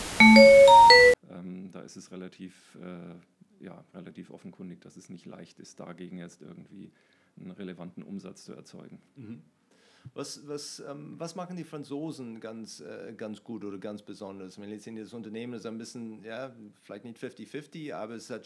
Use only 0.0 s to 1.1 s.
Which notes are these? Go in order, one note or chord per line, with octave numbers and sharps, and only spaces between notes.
A3
C#5
A#5
B4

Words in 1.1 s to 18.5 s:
Ähm, da ist es relativ, äh, ja, relativ offenkundig, dass es nicht leicht ist, dagegen jetzt irgendwie einen relevanten Umsatz zu erzeugen. Was, was, ähm, was machen die Franzosen ganz, äh, ganz gut oder ganz besonders? Wenn jetzt in das Unternehmen ist ein bisschen, ja, vielleicht nicht 50-50, aber es hat